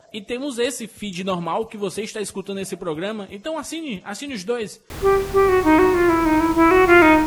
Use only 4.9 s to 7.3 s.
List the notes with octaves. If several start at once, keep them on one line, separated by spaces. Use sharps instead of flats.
G4
G4
F#4
D#4
F#4
F4
E4
D#4
E4
E4
F#4
F4
D#4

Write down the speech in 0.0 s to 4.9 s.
E temos esse feed normal que você está escutando esse programa. Então assine, assine os dois.